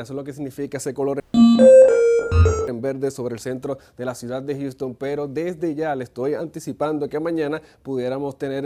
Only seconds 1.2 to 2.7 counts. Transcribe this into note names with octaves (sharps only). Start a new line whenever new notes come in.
A#3
C5
A#4
E2
A4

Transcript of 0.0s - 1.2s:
eso es lo que significa ese color